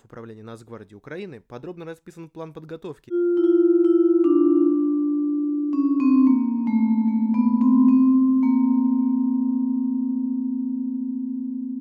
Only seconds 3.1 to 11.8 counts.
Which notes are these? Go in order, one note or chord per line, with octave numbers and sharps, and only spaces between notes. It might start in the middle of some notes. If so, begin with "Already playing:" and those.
Already playing: F4
E4
F4
E4
D4
C#4
C4
A#3
A3
A#3
B3
C4
C4
A#3